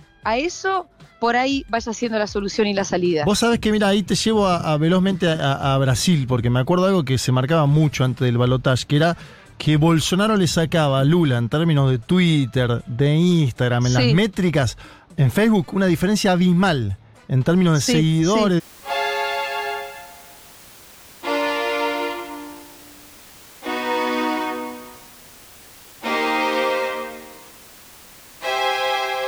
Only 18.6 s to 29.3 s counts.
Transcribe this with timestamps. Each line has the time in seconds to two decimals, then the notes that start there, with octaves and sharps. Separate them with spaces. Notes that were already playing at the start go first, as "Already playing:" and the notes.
18.85 G#4 C#5 F5 A5
21.24 D4 F4 A#4
23.64 B3 D#4 F#4
26.02 A#3 D#4 G4 C5 D#5
28.41 G4 C5 E5 G#5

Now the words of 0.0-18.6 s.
a eso, por ahí vaya siendo la solución y la salida. Vos sabés que, mira, ahí te llevo a, a velozmente a, Brasil, porque me acuerdo algo que se marcaba mucho antes del balotaje, que era que Bolsonaro le sacaba a Lula en términos de Twitter, de Instagram, en Sí. las métricas, en Facebook, una diferencia abismal. En términos de Sí, seguidores, sí.